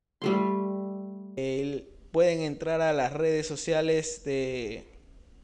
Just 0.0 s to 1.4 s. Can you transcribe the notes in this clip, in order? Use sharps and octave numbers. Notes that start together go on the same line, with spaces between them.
G3 A3 C6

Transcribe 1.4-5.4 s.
pueden entrar a las redes sociales de